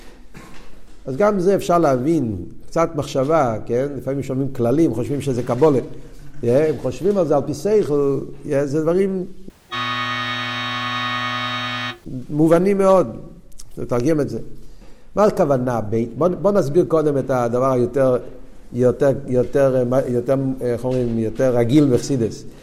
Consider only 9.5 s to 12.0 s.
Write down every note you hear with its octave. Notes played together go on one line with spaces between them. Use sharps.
A#2 B3 D#5 C#6 D#6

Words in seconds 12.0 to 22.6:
מובנים מאוד, לתרגם את זה. מה הכוונה בית? בוא, בוא נסביר קודם את הדבר היותר יותר, יותר, יותר, איך אומרים, יותר רגיל בחסידס.